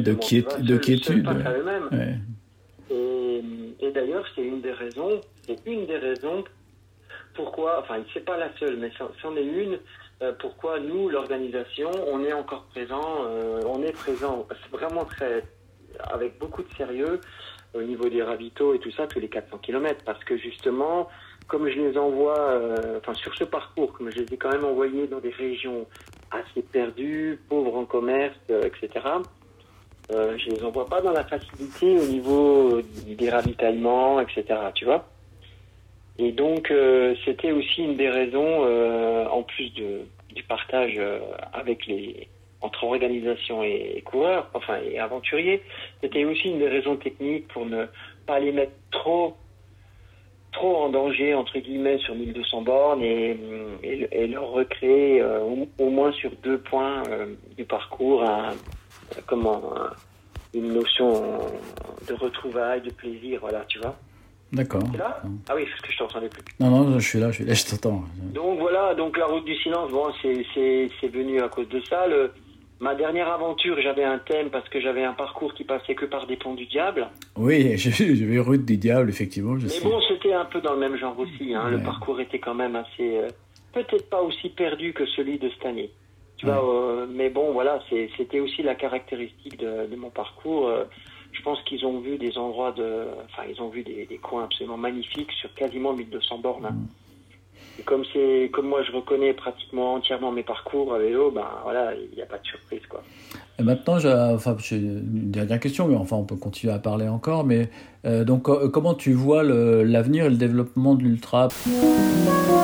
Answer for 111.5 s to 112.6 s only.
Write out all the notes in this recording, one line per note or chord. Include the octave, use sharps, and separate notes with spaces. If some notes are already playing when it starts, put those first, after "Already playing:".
B3
D#4
G3
F3
C#5
F4